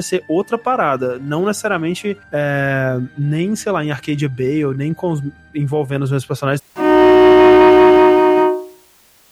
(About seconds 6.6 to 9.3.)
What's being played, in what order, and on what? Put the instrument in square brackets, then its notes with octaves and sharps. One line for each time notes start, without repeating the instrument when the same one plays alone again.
[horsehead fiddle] D#4 F#4